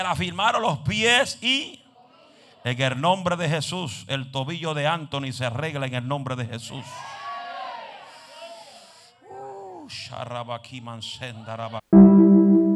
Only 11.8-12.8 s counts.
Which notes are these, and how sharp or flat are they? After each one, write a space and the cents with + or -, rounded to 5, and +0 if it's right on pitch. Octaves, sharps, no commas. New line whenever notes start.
G3 +0 E4 -10